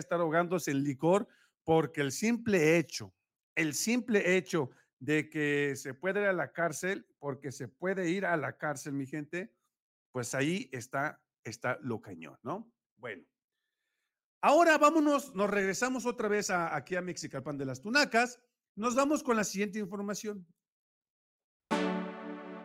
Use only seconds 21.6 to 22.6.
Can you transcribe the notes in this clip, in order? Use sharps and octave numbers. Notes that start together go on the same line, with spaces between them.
F#3 A3 D4